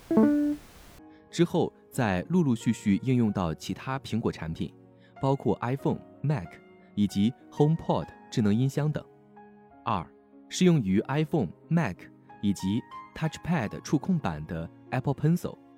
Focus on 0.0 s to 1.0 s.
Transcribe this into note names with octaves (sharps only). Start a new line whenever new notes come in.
E4
A3
D4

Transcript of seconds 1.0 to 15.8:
之后再陆陆续续应用到其他苹果产品，包括 iPhone、Mac 以及 HomePod 智能音箱等。二，适用于 iPhone、Mac 以及 TouchPad 触控板的 Apple Pencil。